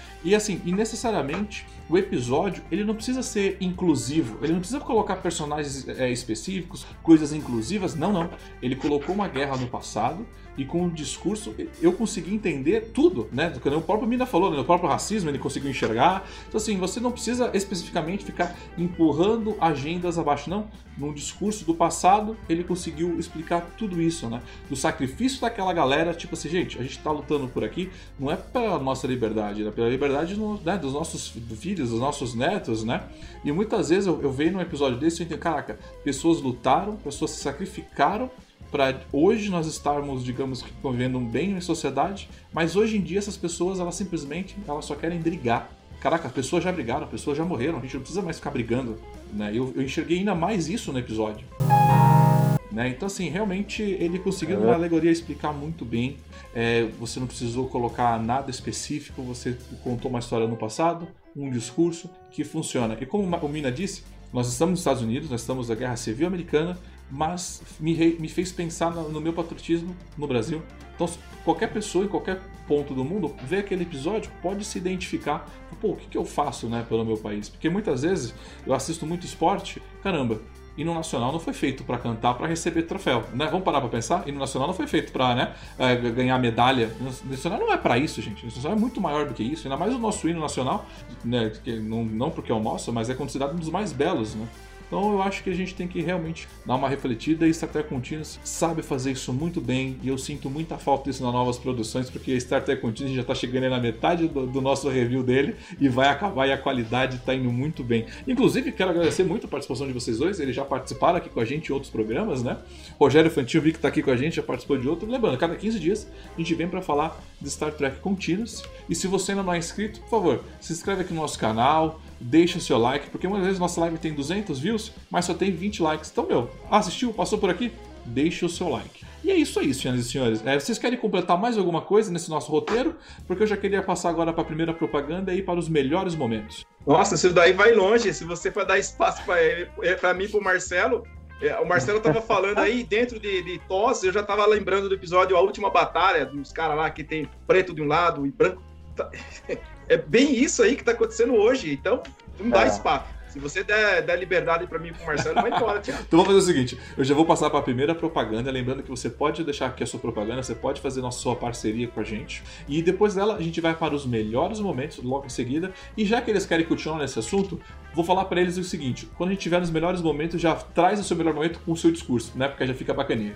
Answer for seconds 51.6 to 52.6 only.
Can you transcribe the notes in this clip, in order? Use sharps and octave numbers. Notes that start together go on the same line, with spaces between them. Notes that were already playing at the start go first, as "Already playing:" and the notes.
Already playing: C2 C3 D#3
G#5
C2 C3 D#3 A#5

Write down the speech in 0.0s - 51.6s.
E assim, e necessariamente o episódio ele não precisa ser inclusivo, ele não precisa colocar personagens é, específicos, coisas inclusivas, não, não. Ele colocou uma guerra no passado e com o discurso eu consegui entender tudo, né? Do que o próprio Mina falou, né? o próprio racismo ele conseguiu enxergar. Então, assim, você não precisa especificamente ficar empurrando agendas abaixo, não. No discurso do passado, ele conseguiu explicar tudo isso, né? Do sacrifício daquela galera, tipo assim, gente, a gente tá lutando por aqui, não é pela nossa liberdade, é pela liberdade né, dos nossos filhos, dos nossos netos, né? E muitas vezes eu, eu vejo num episódio desse e eu entendo, caraca, pessoas lutaram, pessoas se sacrificaram para hoje nós estarmos, digamos que convivendo bem em sociedade, mas hoje em dia essas pessoas elas simplesmente elas só querem brigar. Caraca, as pessoas já brigaram, as pessoas já morreram, a gente não precisa mais ficar brigando. Né? Eu, eu enxerguei ainda mais isso no episódio.